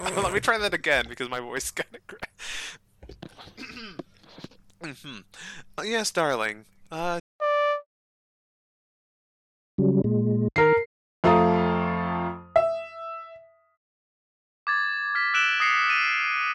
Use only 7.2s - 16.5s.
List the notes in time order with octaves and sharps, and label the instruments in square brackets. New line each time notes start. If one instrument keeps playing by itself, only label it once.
[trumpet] D5
[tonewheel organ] C#3 F#3 G3
A#2 G#3
[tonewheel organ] D#3 [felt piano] A#4 C7
[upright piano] F2 F3 A3 F4 A#5 D#6
E5
[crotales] D6 G#6 A6
F6 G#6 B6
E6 F#6 D7 E7 F#7 G7
D#6 A#6 C7 C#7
A6 D#7